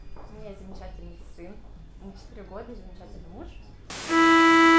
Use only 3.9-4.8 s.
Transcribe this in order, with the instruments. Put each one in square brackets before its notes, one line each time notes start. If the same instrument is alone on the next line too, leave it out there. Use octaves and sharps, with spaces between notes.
[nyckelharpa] E4